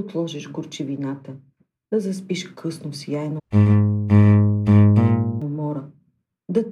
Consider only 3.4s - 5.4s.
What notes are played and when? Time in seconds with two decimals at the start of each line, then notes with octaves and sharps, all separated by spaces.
3.53 G#2
4.10 G#2
4.67 G#2
4.97 A#2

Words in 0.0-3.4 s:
отложиш горчевината, да заспиш късно в сияйна